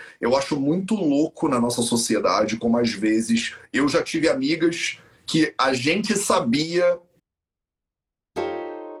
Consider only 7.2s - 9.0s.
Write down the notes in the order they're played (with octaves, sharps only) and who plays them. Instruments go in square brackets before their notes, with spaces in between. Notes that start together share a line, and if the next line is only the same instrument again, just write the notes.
[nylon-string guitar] D#4 F4 G4 A4 C5 C#5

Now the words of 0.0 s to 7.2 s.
Eu acho muito louco na nossa sociedade como às vezes eu já tive amigas que a gente sabia